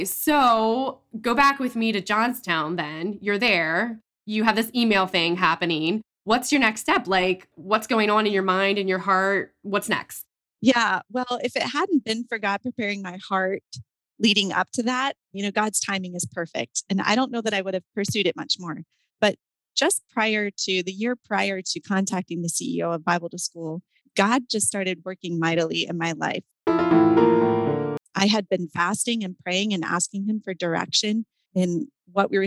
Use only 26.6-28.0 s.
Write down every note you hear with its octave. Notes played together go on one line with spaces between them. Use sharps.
F3 E4
F4
A2 E3 E4
F3 A#3 A#4
A2
D3